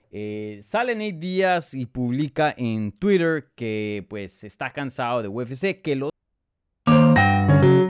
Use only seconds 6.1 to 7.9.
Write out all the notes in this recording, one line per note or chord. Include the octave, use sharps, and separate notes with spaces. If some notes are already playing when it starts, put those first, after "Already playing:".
D#3 A#3 C5 C#5 D6
G2 F#4 G5 A#6
D3 C#4 C#5
C#3 F#3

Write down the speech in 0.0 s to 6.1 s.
Sale Nate Díaz y publica en Twitter que pues está cansado de UFC, que lo